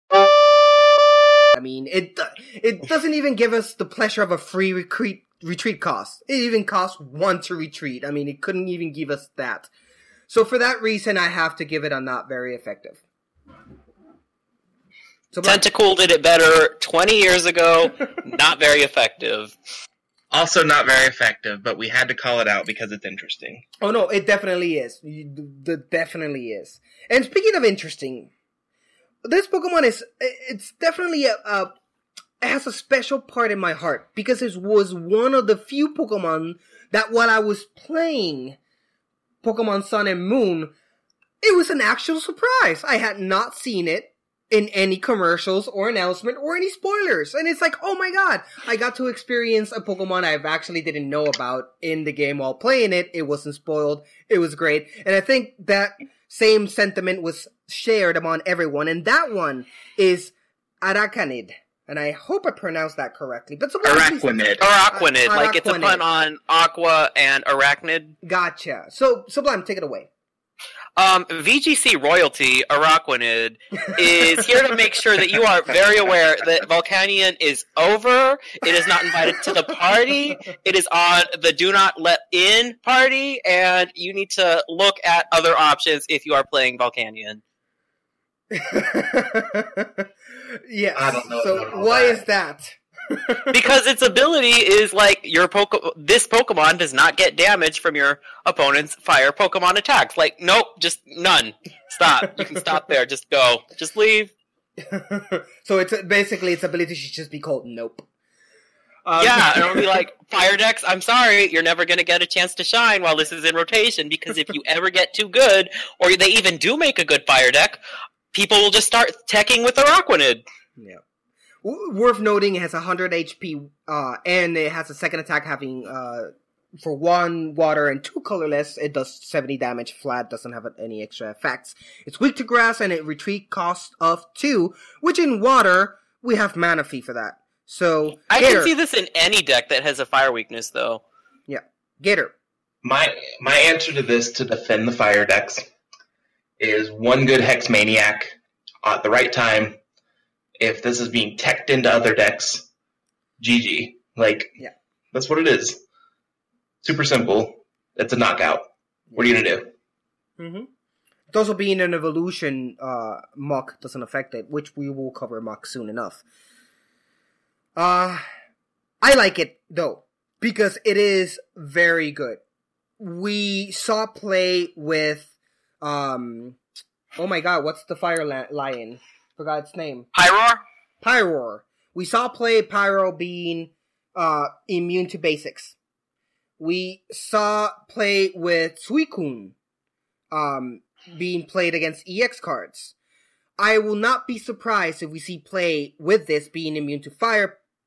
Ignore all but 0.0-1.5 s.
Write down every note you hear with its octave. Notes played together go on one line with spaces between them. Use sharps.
G4 D5
D5